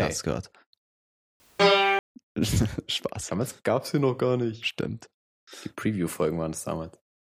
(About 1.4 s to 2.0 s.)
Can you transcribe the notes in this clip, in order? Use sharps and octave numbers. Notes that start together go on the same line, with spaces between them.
G3